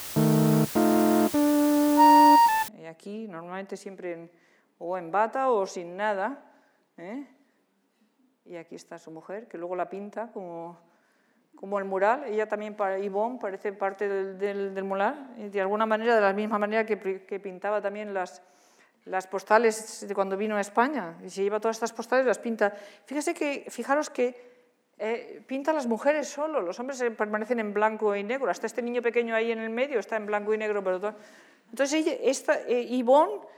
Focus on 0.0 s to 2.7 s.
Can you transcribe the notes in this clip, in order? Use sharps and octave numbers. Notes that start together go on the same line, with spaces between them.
D#3 A3
A3 D#4 F4
D4
A#5
A5